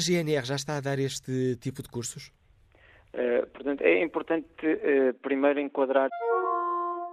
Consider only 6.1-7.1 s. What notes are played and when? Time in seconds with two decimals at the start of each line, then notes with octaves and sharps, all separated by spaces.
6.12 F5
6.21 A#4
6.31 F#4
6.41 F4